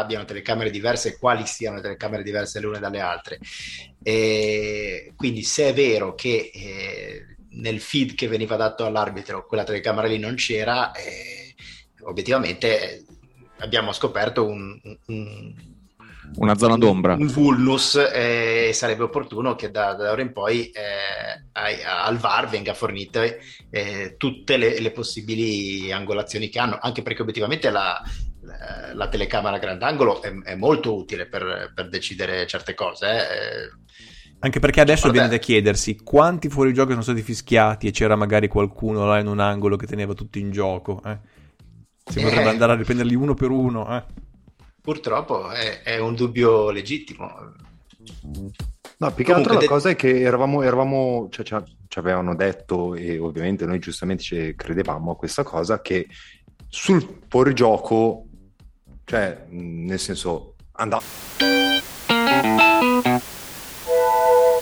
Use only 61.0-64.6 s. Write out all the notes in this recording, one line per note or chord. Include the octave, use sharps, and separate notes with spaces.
C#4 B4 D5 G5
A#3
C3 C#4
A2
E4 A5
B3
B2
B4 E5 A5